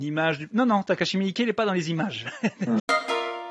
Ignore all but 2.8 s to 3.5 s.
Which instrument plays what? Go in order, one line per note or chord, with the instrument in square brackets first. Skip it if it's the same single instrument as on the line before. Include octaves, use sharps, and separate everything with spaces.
[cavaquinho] D#5 F5
F4 A#4 D5 E5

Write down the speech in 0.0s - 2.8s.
image du... Non non, Takashi Miike il est pas dans les images. Hmm.